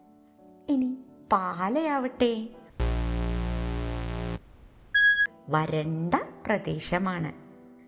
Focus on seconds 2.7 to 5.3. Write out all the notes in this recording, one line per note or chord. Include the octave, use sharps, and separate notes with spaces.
A#1
G#6